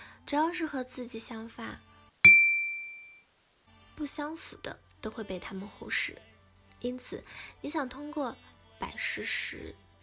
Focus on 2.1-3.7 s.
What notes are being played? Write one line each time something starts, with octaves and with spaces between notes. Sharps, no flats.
D7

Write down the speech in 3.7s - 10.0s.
不相符的，都会被他们忽视。因此，你想通过摆事实、